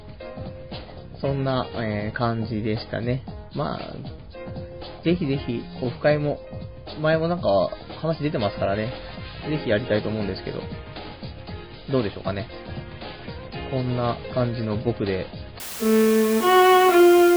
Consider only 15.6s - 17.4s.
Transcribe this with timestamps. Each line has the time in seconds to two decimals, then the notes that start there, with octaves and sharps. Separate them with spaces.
15.82 A3
16.43 F#4
16.91 F4